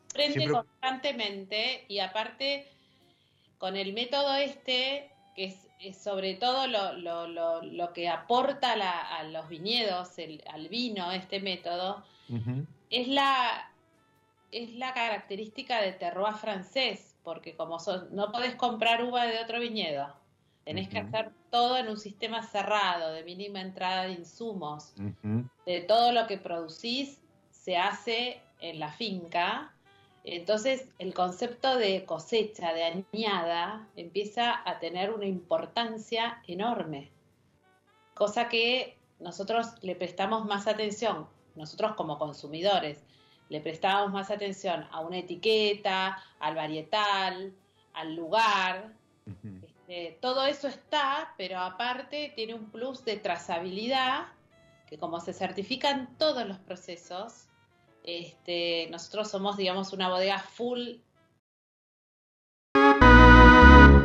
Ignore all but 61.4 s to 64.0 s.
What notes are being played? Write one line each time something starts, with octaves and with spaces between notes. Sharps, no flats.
C#4 G#4
A#1 B3 D#4 B4
C#2